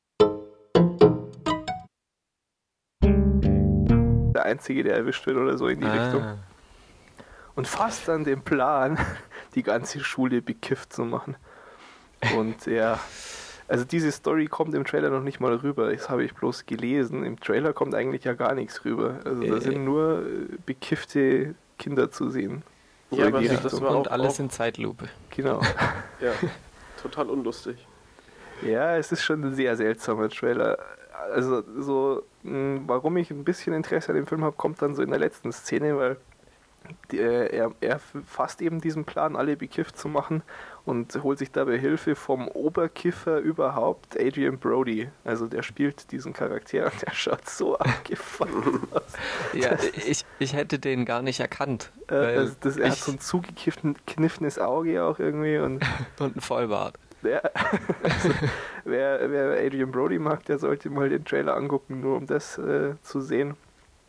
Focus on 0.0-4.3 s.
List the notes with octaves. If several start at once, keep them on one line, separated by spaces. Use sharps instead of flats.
G#2 A4
A#1 E3 F3
B1 E2 G#2
D#4 D#5 B5
F#5
C#2 G3 G#3
D2 G2
D1 A#2 A#3